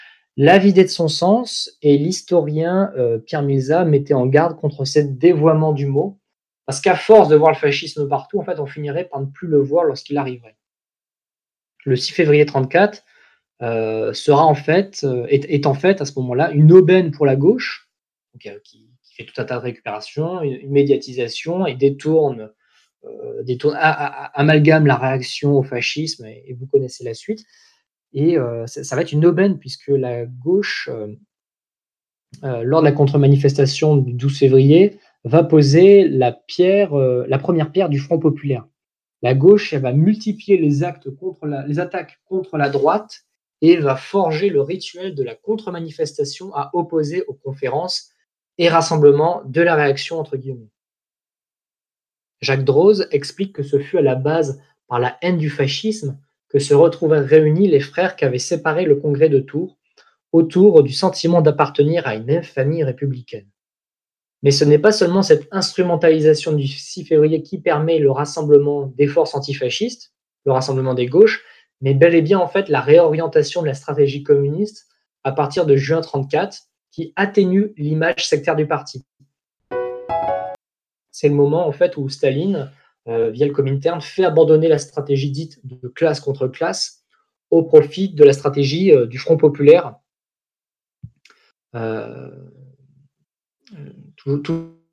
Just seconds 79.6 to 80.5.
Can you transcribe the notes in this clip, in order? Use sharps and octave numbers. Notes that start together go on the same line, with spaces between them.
F#4 B4
E5 G#5
G#5
C#5 F#5